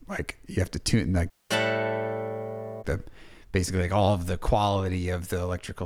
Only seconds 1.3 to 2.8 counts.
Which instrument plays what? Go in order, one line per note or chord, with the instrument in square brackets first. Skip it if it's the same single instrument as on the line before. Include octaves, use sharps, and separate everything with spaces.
[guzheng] A2 G3 A3 E5 F#5 A5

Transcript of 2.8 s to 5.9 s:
the basically like all of the quality of the electrical